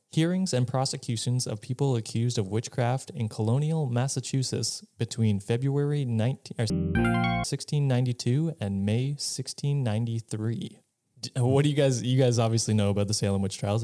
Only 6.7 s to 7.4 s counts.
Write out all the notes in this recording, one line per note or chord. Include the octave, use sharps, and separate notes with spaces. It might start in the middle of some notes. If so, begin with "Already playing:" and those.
Already playing: F2 D#3 G3
A#1 A#2 F3 G5
F5
C6
C#6